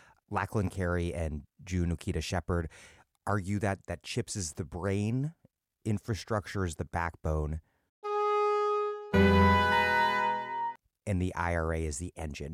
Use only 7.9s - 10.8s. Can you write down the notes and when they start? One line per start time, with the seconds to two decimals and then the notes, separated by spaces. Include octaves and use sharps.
8.05 G#4
9.14 F2 B2 G3 G#3 B4
9.72 A#5